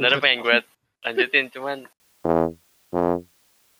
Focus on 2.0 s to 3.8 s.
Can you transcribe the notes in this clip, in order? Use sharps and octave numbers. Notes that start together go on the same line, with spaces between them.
E2
F2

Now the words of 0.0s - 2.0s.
sebenarnya pengen gue lanjutin, cuman